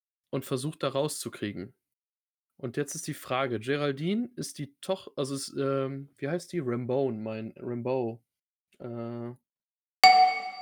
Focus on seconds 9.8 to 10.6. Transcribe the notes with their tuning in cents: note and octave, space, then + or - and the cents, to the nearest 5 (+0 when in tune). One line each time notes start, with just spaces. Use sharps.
F#5 +10